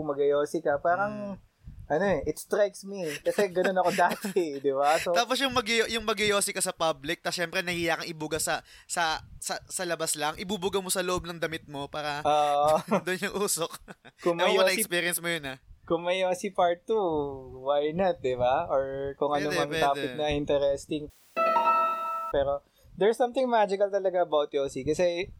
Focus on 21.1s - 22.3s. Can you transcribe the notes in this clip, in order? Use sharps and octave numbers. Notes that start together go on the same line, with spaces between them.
E5
D#5
A#5
E6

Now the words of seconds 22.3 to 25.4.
Pero there's something magical talaga about yosi. Kasi